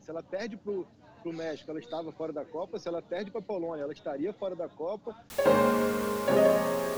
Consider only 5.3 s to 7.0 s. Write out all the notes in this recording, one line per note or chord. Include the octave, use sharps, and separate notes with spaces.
C#5
G#2 D#3 A#3 C#4 C5
C3 F3 G#3 C#5
D#5
C#5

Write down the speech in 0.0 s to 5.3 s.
Se ela perde para o México, ela estava fora da Copa. Se ela perde para a Polônia, ela estaria fora da Copa.